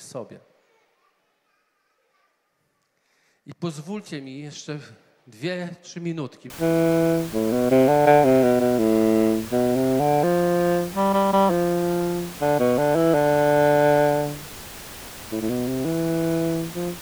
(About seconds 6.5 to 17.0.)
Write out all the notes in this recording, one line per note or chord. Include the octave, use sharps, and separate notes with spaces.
E3
A2
B2
C3
D3
D3
C3
B2
B2
A2
B2
C3
D3
F3
G3
G3
G3
F3
D3
B2
D3
E3
D3
A2
A2
B2
C3
E3
F3